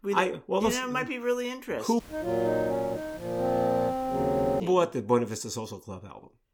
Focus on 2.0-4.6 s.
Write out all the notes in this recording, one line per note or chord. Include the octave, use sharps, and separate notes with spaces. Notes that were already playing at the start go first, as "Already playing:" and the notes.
D#4
A#2 F#3 F4
D#4
C#4
D#4
A#2 F3
C4
D#2 C#3 F#3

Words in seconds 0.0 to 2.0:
We, I, well, you know, it might be really interesting.